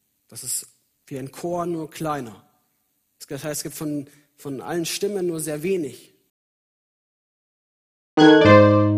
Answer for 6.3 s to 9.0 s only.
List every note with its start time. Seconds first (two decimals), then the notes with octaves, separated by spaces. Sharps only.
8.17 D#3 D#4 A4 F#6 G#6
8.41 G#2 D#4 C5 D5